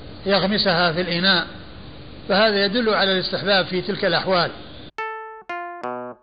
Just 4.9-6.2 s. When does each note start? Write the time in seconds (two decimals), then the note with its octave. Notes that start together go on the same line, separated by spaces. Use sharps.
4.98 A4
5.49 F4
5.84 B2